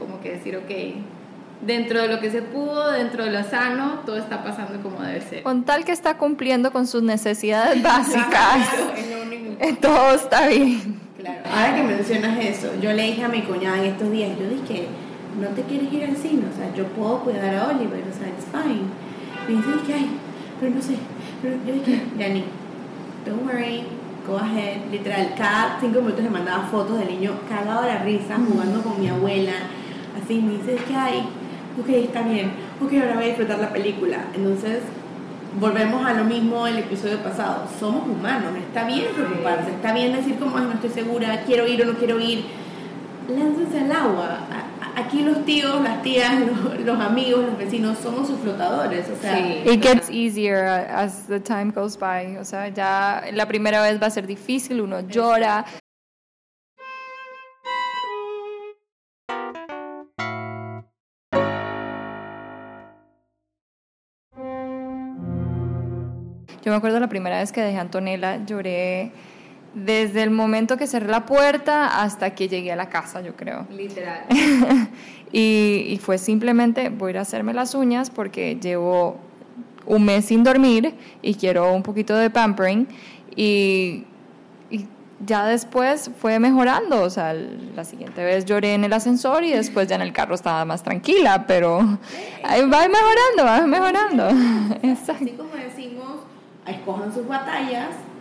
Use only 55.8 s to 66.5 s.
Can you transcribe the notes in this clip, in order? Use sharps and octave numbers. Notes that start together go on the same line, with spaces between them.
C5
C5 B5
G#4
B3 F4 G4 A#4 A#5
E4
D4 F#4
A2 F#4 E5 F5 B5 C#7
G#1 C#5
C4
F2 B2 F3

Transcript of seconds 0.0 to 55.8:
Como que decir, ok, dentro de lo que se pudo, dentro de lo sano, todo está pasando como debe ser. Con tal que está cumpliendo con sus necesidades básicas, Claro, eh, todo está bien. Claro. Ahora que mencionas eso, yo le dije a mi cuñada en estos días, yo dije, no te quieres ir al cine, o sea, yo puedo cuidar a Oliver, o sea, it's fine. Me dice, dije, ay, pero no sé, pero yo dije, Yanni, don't worry, go ahead, literal, cada cinco minutos le mandaba fotos del niño cagado de la risa, jugando con mi abuela, así, me dice, que ay, ok, está bien, ok, ahora voy a disfrutar la película. Entonces, volvemos a lo mismo del episodio pasado. Somos humanos, está bien preocuparse, está bien decir como, ay, no estoy segura, quiero ir o no quiero ir. Láncense al agua, aquí los tíos, las tías, los, los amigos, los vecinos somos sus flotadores, o sea, Sí. It gets easier as the time goes by. O sea, ya la primera vez va a ser difícil, uno llora.